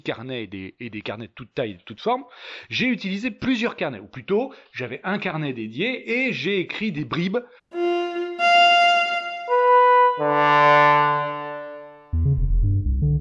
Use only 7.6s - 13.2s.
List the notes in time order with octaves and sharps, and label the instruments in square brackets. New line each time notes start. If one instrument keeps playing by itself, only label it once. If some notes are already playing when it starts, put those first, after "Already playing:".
[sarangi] F4
F5
[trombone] B4
D3
[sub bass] E2
C#3
E1
E1
G2
C2
D3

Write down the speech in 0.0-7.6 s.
carnets et des, et des carnets de toute taille et de toute forme, j'ai utilisé plusieurs carnets, ou plutôt j'avais un carnet dédié et j'ai écrit des bribes